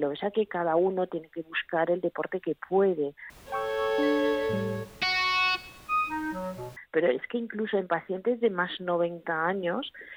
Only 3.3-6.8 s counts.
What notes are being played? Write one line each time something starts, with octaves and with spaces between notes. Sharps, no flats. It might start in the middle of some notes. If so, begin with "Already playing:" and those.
A4 C#5 G5 C#6 E6
D4 B6
A2 G3
F#4
D#6
D#4
F#3
B2